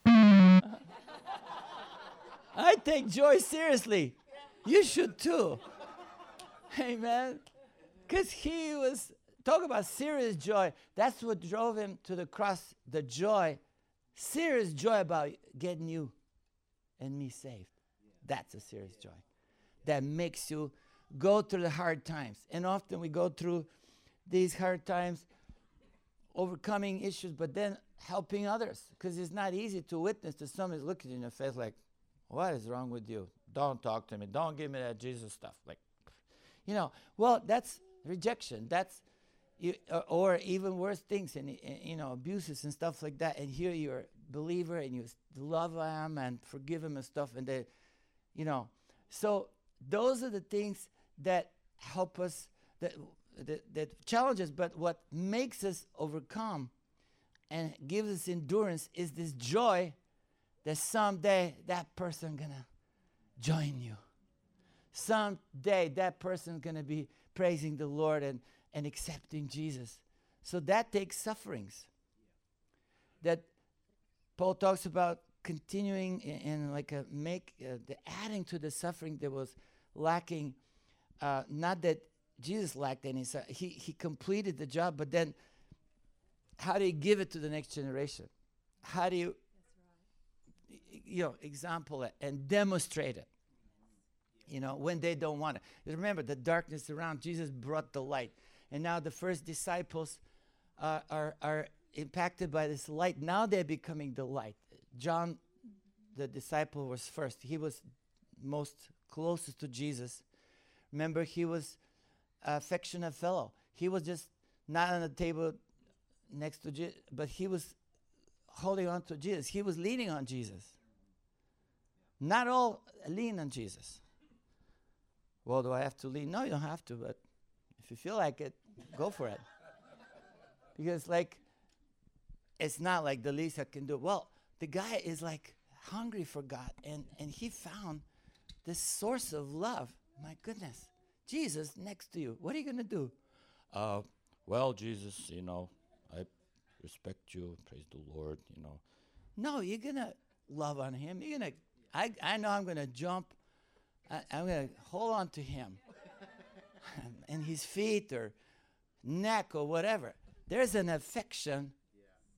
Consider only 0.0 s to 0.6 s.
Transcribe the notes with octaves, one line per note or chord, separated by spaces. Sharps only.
A#3
A3
G#3
G3
F#3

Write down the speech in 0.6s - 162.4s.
I take joy seriously. You should too. Amen. Because he was, talk about serious joy. That's what drove him to the cross, the joy, serious joy about getting you and me saved. That's a serious joy that makes you go through the hard times. And often we go through these hard times overcoming issues, but then helping others. Because it's not easy to witness to somebody looking in your face like, what is wrong with you? Don't talk to me. Don't give me that Jesus stuff. Like, you know, well, that's rejection. That's you, uh, or, even worse things and, and, you know abuses and stuff like that and here you're a believer and you love him and forgive him and stuff and then you know so those are the things that help us that that, that challenge us but what makes us overcome and gives us endurance is this joy that someday that person gonna join you. Someday that person's gonna be praising the lord and and accepting jesus. So that takes sufferings. That paul talks about continuing in, in like a make uh, the adding to the suffering that was lacking uh, not that jesus lacked any su- he, he completed the job but then how do you give it to the next generation? How do you y- you know example it and demonstrate it you know when they don't want it. Remember the darkness around jesus brought the light. And now the first disciples uh, are are impacted by this light. Now they're becoming the light. John the disciple was first. He was most closest to jesus. Remember he was affectionate fellow he was just not on the table next to jesus but he was holding on to jesus he was leaning on jesus not all lean on jesus well do i have to lean no you don't have to but if you feel like it go for it because like it's not like the least I can do. Well, the guy is like hungry for God and and he found this source of love. My goodness. Jesus next to you. What are you going to do? Uh, well, Jesus, you know, I respect you. Praise the Lord. You know, No, you're going to love on him. You're going to I I know I'm going to jump I, I'm going to hold on to him. and his feet or neck or whatever. There's an affection